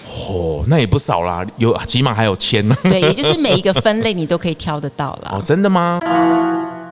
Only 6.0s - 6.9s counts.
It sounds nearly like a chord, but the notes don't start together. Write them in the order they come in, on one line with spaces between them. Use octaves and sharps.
E4 F3 E3 F#4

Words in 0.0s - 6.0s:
哦，那也不少啦，有起码还有千呢。对，也就是每一个分类你都可以挑得到了。哦，真的吗？